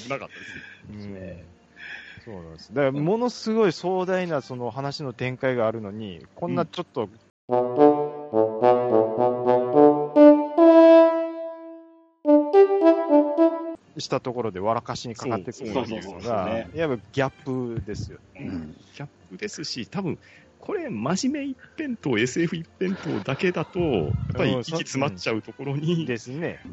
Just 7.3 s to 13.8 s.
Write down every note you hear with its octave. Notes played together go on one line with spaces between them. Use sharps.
B2
D3
A2
B2
A2
B2
B2
D3
D4
E4
D4
G4
E4
D4
E4